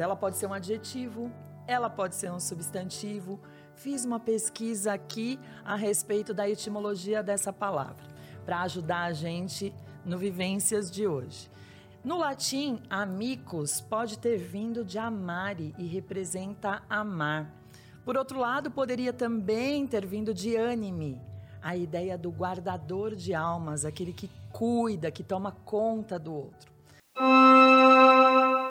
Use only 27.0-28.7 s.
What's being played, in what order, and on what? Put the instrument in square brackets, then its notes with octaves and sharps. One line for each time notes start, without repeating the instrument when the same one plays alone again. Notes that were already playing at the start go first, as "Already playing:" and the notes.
[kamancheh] C4 E6